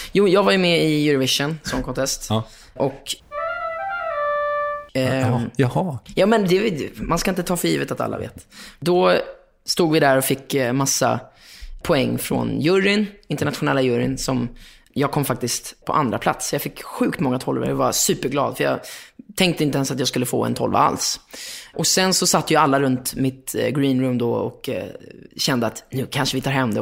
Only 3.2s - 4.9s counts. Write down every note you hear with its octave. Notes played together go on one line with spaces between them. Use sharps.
D5
E5
F5
E5
E5
G5
F5
E5
D5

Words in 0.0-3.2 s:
Jo, jag var ju med i Eurovision Song Contest. Ja. Och...